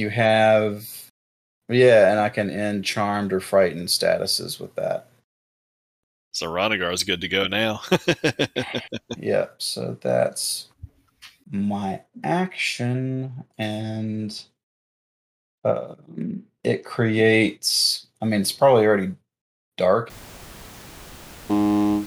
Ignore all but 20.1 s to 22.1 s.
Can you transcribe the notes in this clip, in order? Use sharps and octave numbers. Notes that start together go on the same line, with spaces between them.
G#2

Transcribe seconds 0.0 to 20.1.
you have yeah, and I can end charmed or frightened statuses with that. So Ronagar's good to go now. Yep. So that's my action, and um, it creates. I mean, it's probably already dark